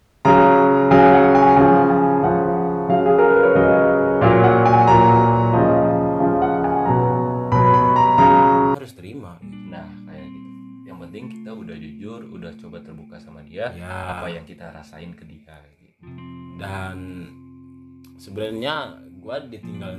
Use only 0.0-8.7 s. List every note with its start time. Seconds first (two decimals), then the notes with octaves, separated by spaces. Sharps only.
0.25 C#3 F#3 A#5
0.91 C#3 F#3 G#5
1.13 F#5
1.35 G#5
1.56 C#3 F3 G#5
1.90 G#5
2.23 C#3 F3 F#5
2.89 C#3 F#3 F5
3.06 G#4
3.18 A#4
3.30 B4
3.43 C#5
3.55 C#3 F#3 D#5
4.21 A#2 F#3 F5
4.44 F#5
4.66 G#5
4.87 A#2 F#3 A#5
5.53 C#3 F3 D#5
6.20 C#3 F3 F5
6.42 F#5
6.64 G#5
6.86 B2 F#3 A#5
7.52 B2 F#3 B5
7.74 B5
7.96 A#5
8.18 C#3 F#3 A#5